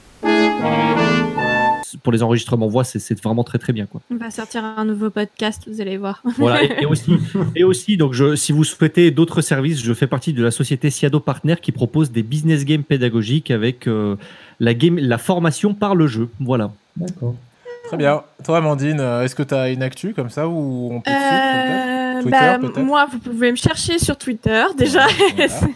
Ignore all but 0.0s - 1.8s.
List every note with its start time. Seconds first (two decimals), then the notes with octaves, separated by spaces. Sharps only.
0.23 A3 D4 E4 G#4
0.60 A2 D#3 A#3 C#4
0.95 E2 D3 A3 D4
1.36 D2 B2 A5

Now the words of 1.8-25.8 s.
pour les enregistrements voix, c'est- c'est vraiment très très bien quoi. On va sortir un nouveau podcast, vous allez voir. Voilà. Et, et aussi, et aussi, donc je, si vous souhaitez d'autres services, je fais partie de la société Siado Partner qui propose des business games pédagogiques avec euh, la game, la formation par le jeu. Voilà. D'accord. Très bien. Toi, Amandine, euh, est-ce que tu as une actu comme ça ou on peut te suivre, Euh, Twitter, bah, moi, vous pouvez me chercher sur Twitter déjà. Voilà.